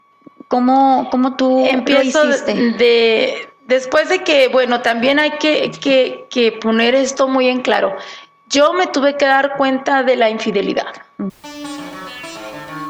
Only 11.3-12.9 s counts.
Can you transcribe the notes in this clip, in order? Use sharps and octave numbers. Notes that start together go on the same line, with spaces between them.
D4
C#4
F2
F#3
B3
E4
G#2
D3
D#3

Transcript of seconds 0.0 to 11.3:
¿Cómo, cómo tú Empiezo lo hiciste? De, después de que, bueno, también hay que, que, que poner esto muy en claro. Yo me tuve que dar cuenta de la infidelidad.